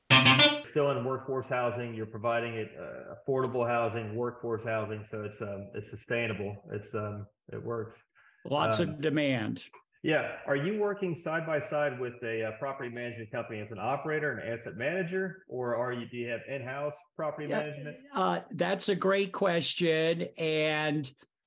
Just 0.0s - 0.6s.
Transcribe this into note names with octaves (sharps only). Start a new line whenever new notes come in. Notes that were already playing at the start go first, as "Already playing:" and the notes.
C3
C3
D4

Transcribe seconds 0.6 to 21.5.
still in workforce housing. You're providing it uh, affordable housing, workforce housing, so it's um, it's sustainable. It's um, it works. Lots um, of demand. Yeah. Are you working side by side with a, uh, property management company as an operator and asset manager, or are you do you have in house property yeah, management? Uh, that's a great question, and